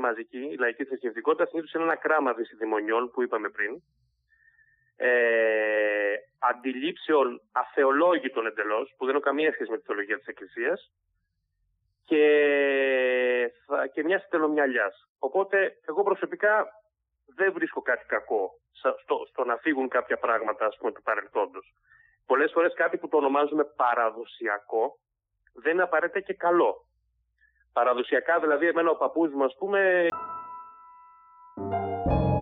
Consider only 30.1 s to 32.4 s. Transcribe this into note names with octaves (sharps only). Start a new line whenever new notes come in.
B5 E6
G2
A#4 F5 G5
C2 F2 D#4 D5 G#5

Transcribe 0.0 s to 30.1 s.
μαζική, η λαϊκή θρησκευτικότητα συνήθως είναι ένα κράμα δυσιδημονιών που είπαμε πριν. Ε, αντιλήψεων αθεολόγητων εντελώς, που δεν έχουν καμία σχέση με τη θεολογία της Εκκλησίας. Και, και μιας στενομυαλιάς. Οπότε, εγώ προσωπικά δεν βρίσκω κάτι κακό στο, στο να φύγουν κάποια πράγματα ας πούμε, του παρελθόντος. Πολλές φορές κάτι που το ονομάζουμε παραδοσιακό δεν είναι απαραίτητα και καλό. Παραδοσιακά, δηλαδή, εμένα ο παππούς μου, ας πούμε,